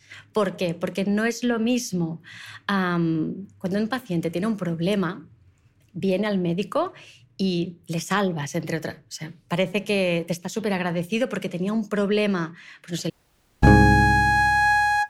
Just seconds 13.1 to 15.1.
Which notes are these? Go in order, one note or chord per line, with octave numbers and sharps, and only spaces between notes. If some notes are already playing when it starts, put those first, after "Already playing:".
C2 G#2 G#5